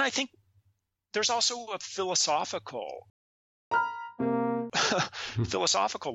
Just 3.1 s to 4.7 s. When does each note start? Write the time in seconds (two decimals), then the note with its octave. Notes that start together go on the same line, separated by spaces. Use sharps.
3.71 A#5 B5 F6
4.20 C3 A#3